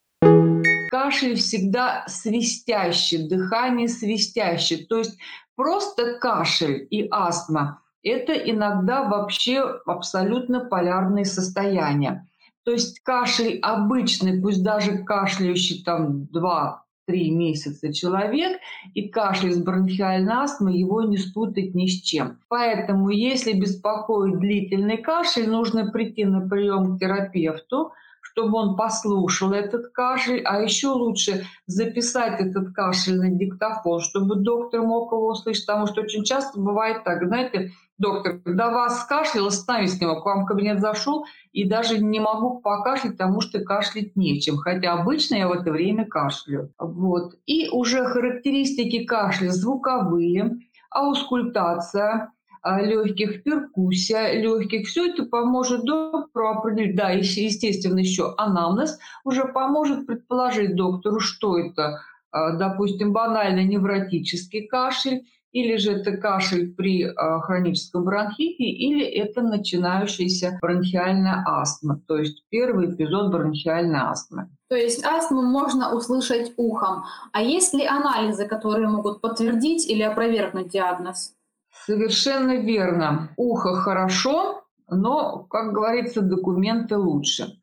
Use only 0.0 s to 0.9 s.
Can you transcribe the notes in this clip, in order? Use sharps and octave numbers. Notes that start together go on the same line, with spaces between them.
E3 G#4
A#6 C#7